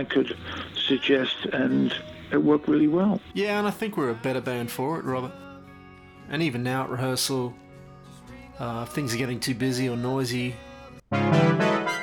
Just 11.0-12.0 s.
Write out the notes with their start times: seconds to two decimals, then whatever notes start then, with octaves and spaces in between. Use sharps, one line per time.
11.11 G#2 C#3 C#4 F4
11.31 D3 E3 G3 E4 G4 B4
11.58 F#3 G#3 E4 A4 B4 D#5
11.86 F5 B5 G6 B6 C7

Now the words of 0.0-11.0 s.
could suggest, and it worked really well. Yeah, and I think we're a better band for it, Robert. And even now at rehearsal, uh, if things are getting too busy or noisy,